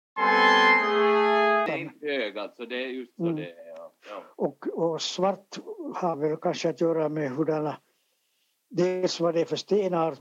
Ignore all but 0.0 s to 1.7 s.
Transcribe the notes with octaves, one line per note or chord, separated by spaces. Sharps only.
G3 B3 C4 A4 G#5 C6
A3 G#4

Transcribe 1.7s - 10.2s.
är inte hög alltså, det är just så mm. det är. Ja. Ja. Och, och svart har väl kanske att göra med hurdana, dels vad det är för stenart